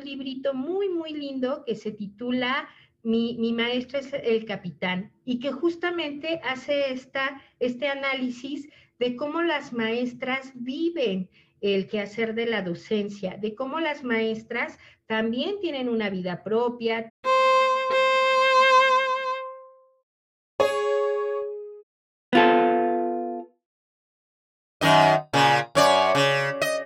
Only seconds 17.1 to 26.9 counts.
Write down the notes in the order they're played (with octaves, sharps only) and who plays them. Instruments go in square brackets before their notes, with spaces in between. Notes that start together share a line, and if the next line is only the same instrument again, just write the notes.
[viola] C5
C5
[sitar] G#4 [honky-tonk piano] C#5
[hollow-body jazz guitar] B3 F4 A4
[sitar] F#2 D#3 D#5
A#2 C#3
F#2 C#5 D5
C#3
D#5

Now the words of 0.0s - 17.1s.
librito muy, muy lindo que se titula Mi, mi maestro es el capitán y que justamente hace esta, este análisis de cómo las maestras viven el quehacer de la docencia, de cómo las maestras también tienen una vida propia,